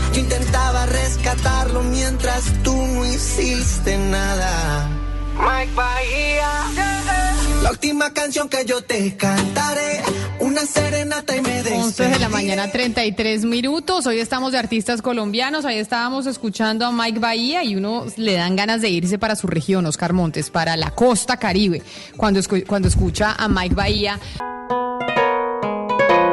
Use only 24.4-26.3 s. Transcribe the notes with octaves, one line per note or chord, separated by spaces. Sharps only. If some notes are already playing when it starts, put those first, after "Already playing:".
Already playing: B3 G#4 B4
B3
F5
D#5
B3 A#4 C#5
G#3
B4
C#5
F3 B4 D#5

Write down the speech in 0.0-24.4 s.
Yo intentaba rescatarlo mientras tú no hiciste nada. Mike Bahía. La última canción que yo te cantaré, una serenata y me 11 de la mañana, 33 minutos. Hoy estamos de artistas colombianos. Ahí estábamos escuchando a Mike Bahía y uno le dan ganas de irse para su región, Oscar Montes, para la costa caribe, cuando, cuando escucha a Mike Bahía.